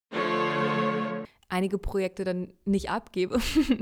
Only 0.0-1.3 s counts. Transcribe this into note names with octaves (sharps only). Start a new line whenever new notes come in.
D3 F3 A3 C#5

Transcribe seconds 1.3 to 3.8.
einige Projekte dann nicht abgebe,